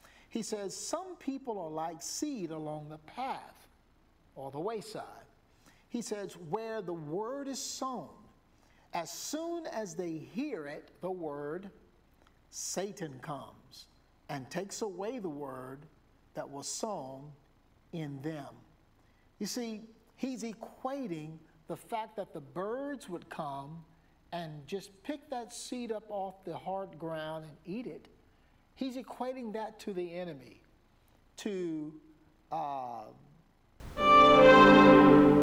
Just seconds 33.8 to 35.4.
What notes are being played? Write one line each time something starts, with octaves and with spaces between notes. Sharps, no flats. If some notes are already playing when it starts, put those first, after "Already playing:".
D3 G3 C4 D5
C5